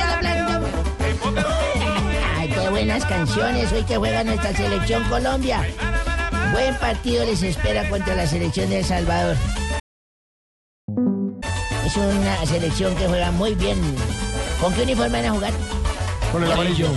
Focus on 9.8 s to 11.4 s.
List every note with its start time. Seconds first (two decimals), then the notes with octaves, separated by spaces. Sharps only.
10.88 G#2
10.97 B3
11.06 G3